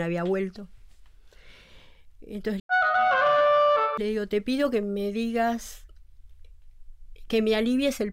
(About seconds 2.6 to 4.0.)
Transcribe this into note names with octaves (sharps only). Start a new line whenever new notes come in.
F#5
D#5
F#5
C5
D5
A4